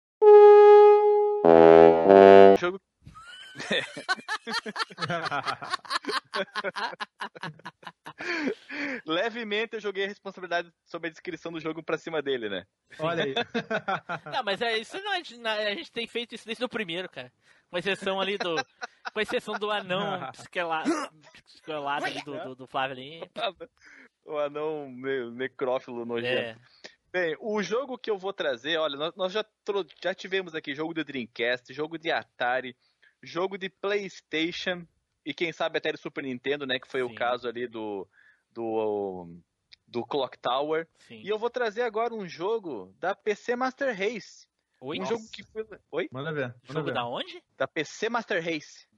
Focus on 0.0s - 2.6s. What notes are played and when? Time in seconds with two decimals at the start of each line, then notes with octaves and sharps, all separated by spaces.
0.24 G#4
1.44 E2
2.06 G2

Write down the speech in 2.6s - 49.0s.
o jogo, levemente eu joguei a responsabilidade sobre a descrição do jogo pra cima dele, né? Olha aí. Não, mas é isso não, a gente, na- a gente tem feito isso desde o primeiro, cara. Com exceção ali do. Com exceção do anão psiquelado, psiquelado ali do, do, do Flávio ali. O anão ne- necrófilo É. Bem, o jogo que eu vou trazer, olha, nós, nós já, já tivemos aqui jogo de Dreamcast, jogo de Atari, jogo de PlayStation e quem sabe até de Super Nintendo, né? Que foi Sim. o caso ali do, do, do Clock Tower. Sim. E eu vou trazer agora um jogo da PC Master Race. Oi? Um Nossa. jogo que foi. Oi? Manda ver. Manda Jogo ver. da onde? Da PC Master Race.